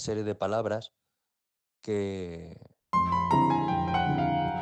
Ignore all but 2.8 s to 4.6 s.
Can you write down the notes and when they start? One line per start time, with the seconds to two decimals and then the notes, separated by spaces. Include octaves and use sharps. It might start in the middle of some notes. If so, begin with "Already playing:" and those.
2.93 F2 C6
3.12 B5
3.31 D3 G3 C4 E4 A#5
3.50 G#5
3.68 F2 G5
3.88 G5
3.94 F#5
4.06 D3 G3 C4 E4
4.18 F5
4.43 F#3